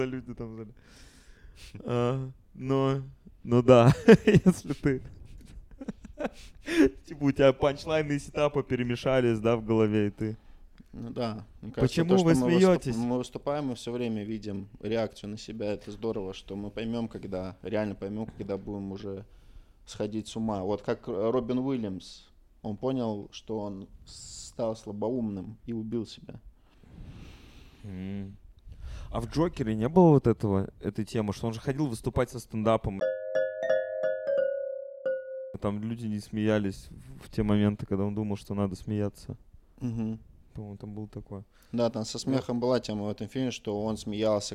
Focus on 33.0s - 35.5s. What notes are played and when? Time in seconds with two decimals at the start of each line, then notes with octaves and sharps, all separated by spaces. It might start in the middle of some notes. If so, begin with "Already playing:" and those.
33.01 C5 D#5
33.35 C5 D#5
33.63 E5
33.70 C5 D#5
34.03 C5 D#5
34.27 C#5
34.38 C5
35.06 C5